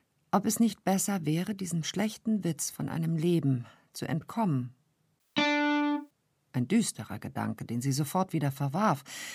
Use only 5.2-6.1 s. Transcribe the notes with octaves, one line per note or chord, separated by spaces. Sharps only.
D4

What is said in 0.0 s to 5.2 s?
ob es nicht besser wäre, diesem schlechten Witz von einem Leben zu entkommen.